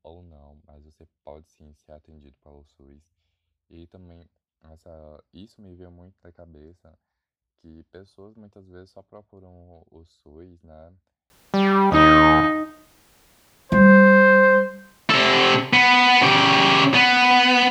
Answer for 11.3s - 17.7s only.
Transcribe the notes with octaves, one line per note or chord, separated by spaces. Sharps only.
G3
D#2 D#4
G3 C5
C3 A4
B3
C#3 G4
B3